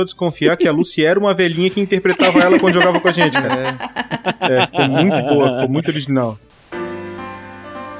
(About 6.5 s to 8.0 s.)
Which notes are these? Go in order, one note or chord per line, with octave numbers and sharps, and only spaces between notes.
G2 F3 B3 D4
C4
D4
C4
D4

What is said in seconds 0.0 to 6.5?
a desconfiar que a Lucy era uma velhinha que interpretava ela quando jogava com a gente, cara. É. É, ficou muito boa, ficou muito original.